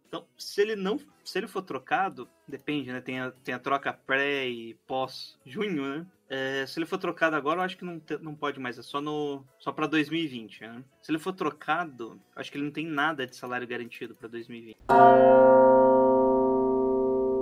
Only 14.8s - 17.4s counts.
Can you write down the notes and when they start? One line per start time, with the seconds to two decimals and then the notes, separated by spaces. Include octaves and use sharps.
14.89 C3 A#3